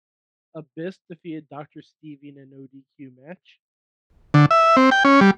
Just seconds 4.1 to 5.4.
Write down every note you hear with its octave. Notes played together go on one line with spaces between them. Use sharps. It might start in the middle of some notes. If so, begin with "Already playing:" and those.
D3
E5
C4
G5
C#4
G3